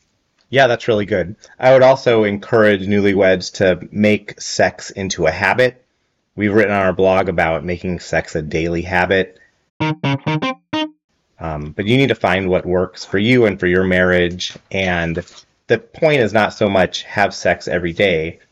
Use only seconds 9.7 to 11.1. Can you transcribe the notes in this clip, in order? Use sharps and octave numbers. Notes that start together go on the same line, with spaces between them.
D#3
C#3
D#3
C4
D#4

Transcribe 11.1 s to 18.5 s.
um, but you need to find what works for you and for your marriage. And the point is not so much have sex every day.